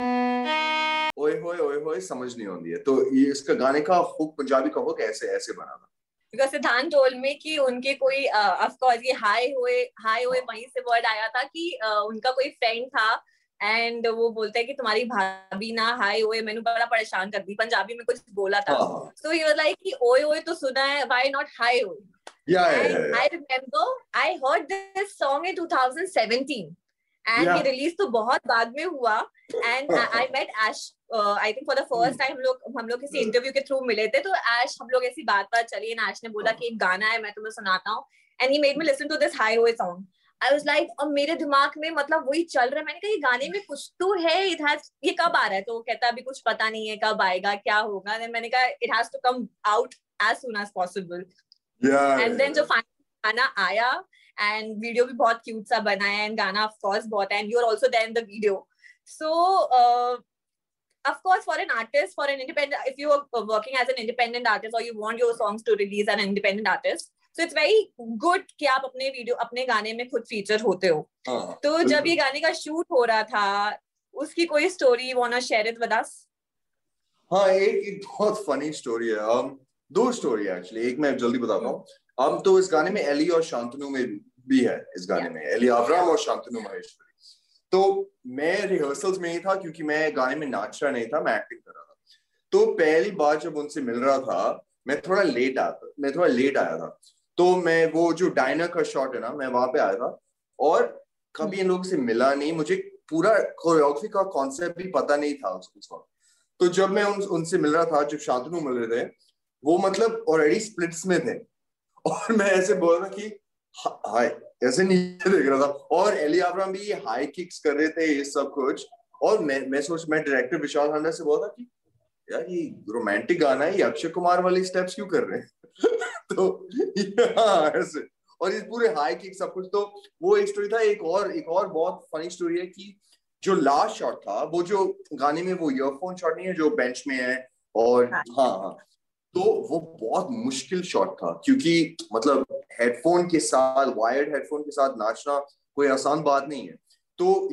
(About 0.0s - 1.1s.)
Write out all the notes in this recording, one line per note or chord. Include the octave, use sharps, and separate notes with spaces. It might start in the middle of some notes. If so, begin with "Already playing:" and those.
Already playing: B3
D#4